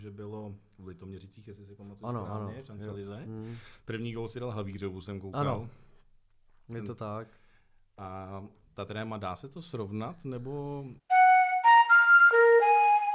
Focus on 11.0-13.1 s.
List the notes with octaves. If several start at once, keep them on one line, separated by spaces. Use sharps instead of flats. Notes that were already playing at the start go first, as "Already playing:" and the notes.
F#5
A#5
F6
A#4
G#5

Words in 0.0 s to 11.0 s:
že bylo v Litoměřicích, jestli si pamatuju Ano, správně, ano. v lize. Mm, První gol si dal Havířovu, jsem koukal. Ano. je to tak. A ta tréma, dá se to srovnat, nebo